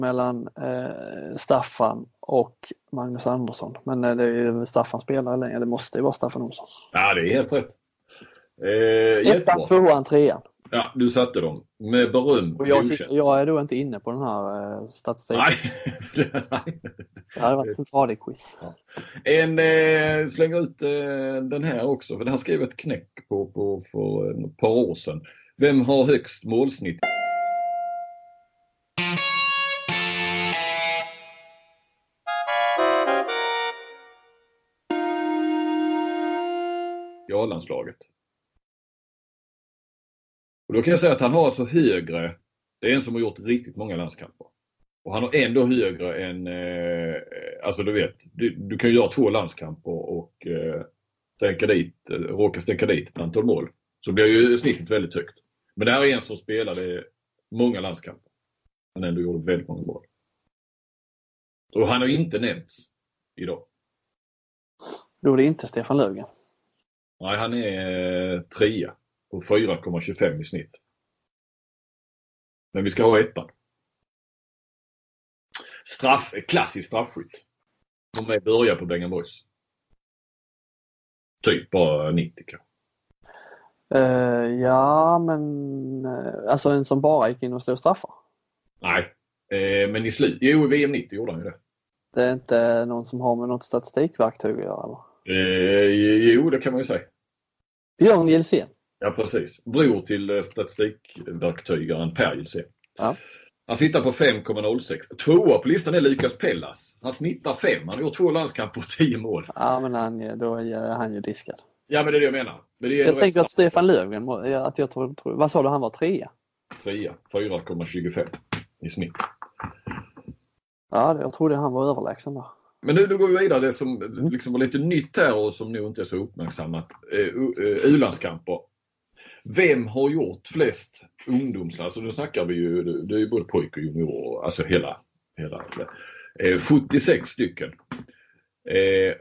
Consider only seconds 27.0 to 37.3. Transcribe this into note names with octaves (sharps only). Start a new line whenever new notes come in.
F5
F3
C#5
F3 A4
E5 G#5
F5 G#5 D#6
D5 F5 G#5 B5 C#6
E4 F#4 C5 D5 D#6
C#4 G4 C5 D#5 F5 G#5
A#4 F#5 A#5 D6
D#4 F4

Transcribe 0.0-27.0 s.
mellan eh, Staffan och Magnus Andersson. Men eh, det är Staffan spelar längre. Det måste ju vara Staffan Olsson. Ja, det är helt rätt. Eh, Ettan, tvåan, trean. Ja, du satte dem med beröm. Och jag, sitter, jag är då inte inne på den här eh, statistiken. Nej. Nej. Det hade varit ett tradigt quiz. En, eh, slänger ut eh, den här också, för det här skrev ett knäck på, på för ett par år sedan. Vem har högst målsnitt